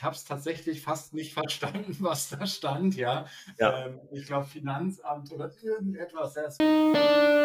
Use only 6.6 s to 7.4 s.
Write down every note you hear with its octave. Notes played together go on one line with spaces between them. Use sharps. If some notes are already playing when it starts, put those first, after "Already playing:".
Already playing: D#4
D4